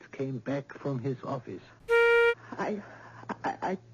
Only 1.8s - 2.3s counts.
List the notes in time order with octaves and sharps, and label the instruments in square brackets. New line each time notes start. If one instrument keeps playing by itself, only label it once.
[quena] A#4